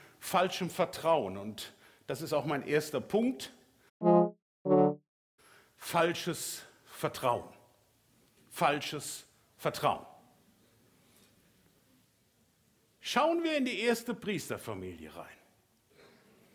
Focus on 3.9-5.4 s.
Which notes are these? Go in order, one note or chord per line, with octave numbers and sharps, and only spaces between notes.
F3 G#3
D3 F#3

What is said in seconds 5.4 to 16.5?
falsches Vertrauen. Falsches Vertrauen. Schauen wir in die erste Priesterfamilie rein.